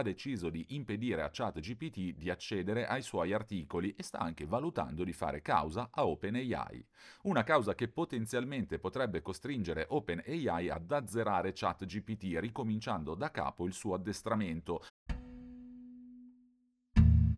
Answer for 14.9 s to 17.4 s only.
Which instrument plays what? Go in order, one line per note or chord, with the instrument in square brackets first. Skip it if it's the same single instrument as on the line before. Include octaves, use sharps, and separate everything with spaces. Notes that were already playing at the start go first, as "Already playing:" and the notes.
[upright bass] B3
D#2 A2